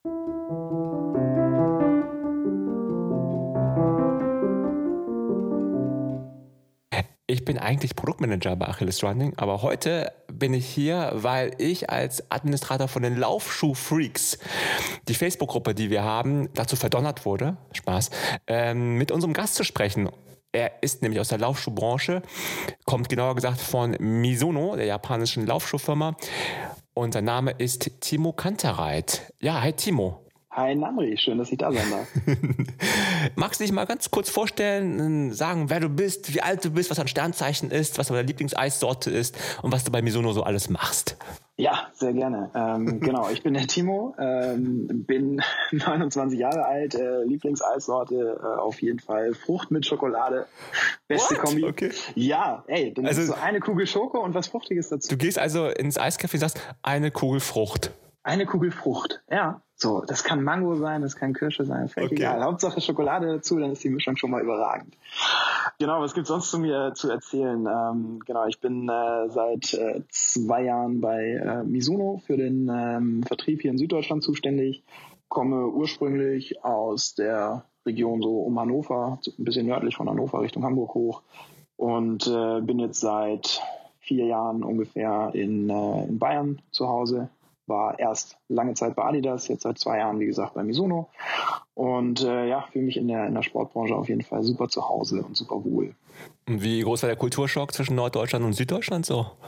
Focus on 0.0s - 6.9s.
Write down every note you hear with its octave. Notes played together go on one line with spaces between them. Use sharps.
E4
E4
E3
E3
D4
C3
E4
E3
D4
D4
D4
G3
A#3
F3
C3
C3
C2
E3
C4
C4
G3
D4
F4
A#3
G3
D4
C3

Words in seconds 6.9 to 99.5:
Ich bin eigentlich Produktmanager bei Achilles Running, aber heute bin ich hier, weil ich als Administrator von den Laufschuh-Freaks, die Facebook-Gruppe, die wir haben, dazu verdonnert wurde, Spaß, ähm, mit unserem Gast zu sprechen. Er ist nämlich aus der Laufschuhbranche, kommt genauer gesagt von Misono, der japanischen Laufschuhfirma. Und sein Name ist Timo Kantereit. Ja, hi Timo. Hi Namri, schön, dass ich da sein darf. Magst du dich mal ganz kurz vorstellen, sagen, wer du bist, wie alt du bist, was dein Sternzeichen ist, was deine Lieblingseissorte ist und was du bei Misono so alles machst? Ja, sehr gerne. Ähm, genau, ich bin der Timo, ähm, bin 29 Jahre alt, äh, Lieblingseissorte äh, auf jeden Fall Frucht mit Schokolade. Beste What? Kombi. Okay. Ja, ey, dann also, ist so eine Kugel Schoko und was Fruchtiges dazu. Du gehst also ins Eiscafé und sagst, eine Kugel Frucht. Eine Kugel Frucht, ja. So, das kann Mango sein, das kann Kirsche sein, völlig okay. egal. Hauptsache Schokolade dazu, dann ist die Mischung schon mal überragend. Genau, was gibt's sonst zu mir zu erzählen? Ähm, genau, ich bin äh, seit äh, zwei Jahren bei äh, Mizuno für den ähm, Vertrieb hier in Süddeutschland zuständig, komme ursprünglich aus der Region so um Hannover, ein bisschen nördlich von Hannover Richtung Hamburg hoch und äh, bin jetzt seit vier Jahren ungefähr in, äh, in Bayern zu Hause war erst lange Zeit bei Adidas, jetzt seit zwei Jahren, wie gesagt, bei Mizuno. Und äh, ja, fühle mich in der, in der Sportbranche auf jeden Fall super zu Hause und super wohl. Und wie groß war der Kulturschock zwischen Norddeutschland und Süddeutschland so?